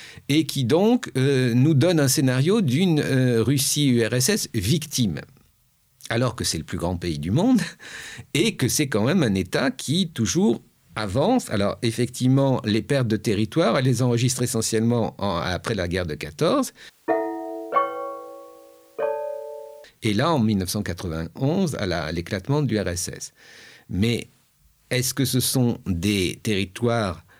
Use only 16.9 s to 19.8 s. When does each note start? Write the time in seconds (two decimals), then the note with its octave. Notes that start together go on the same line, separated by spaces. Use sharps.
17.08 E4 A4 E5 F#5
17.72 B4 C#5 G5 C#6
18.99 A4 C#5 D5 A5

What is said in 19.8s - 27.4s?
et là en 1991 à l'éclatement de l'URSS. Mais est-ce que ce sont des territoires